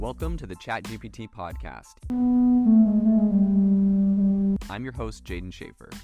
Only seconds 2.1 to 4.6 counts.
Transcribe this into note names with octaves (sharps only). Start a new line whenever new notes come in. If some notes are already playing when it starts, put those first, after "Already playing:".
Already playing: B3
A3
G#3
A3
G#3
G3
G#3
G3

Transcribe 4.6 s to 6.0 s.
I'm your host, Jaeden Schafer.